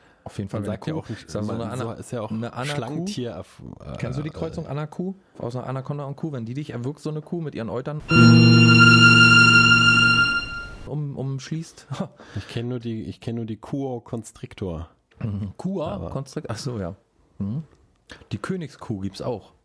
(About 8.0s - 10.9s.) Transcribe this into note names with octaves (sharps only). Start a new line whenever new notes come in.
A#2 E3 F6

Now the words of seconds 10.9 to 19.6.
um, umschließt? Ich kenne nur die, ich kenne nur die Kuo Constrictor. Kua, Aber- Konstrukt, ach so, ja. Mhm. Die Königskuh gibt's auch.